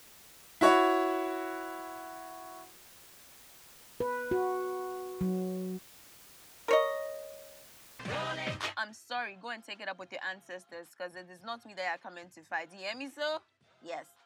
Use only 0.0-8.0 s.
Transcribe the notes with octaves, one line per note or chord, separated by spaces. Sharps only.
E4 F#4 C#5
B4
F#4
F#3
A#4 C#5 D#5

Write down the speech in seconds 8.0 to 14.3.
I'm sorry. Go and take it up with your ancestors because it is not me that are coming to fight. You hear me, so? Yes,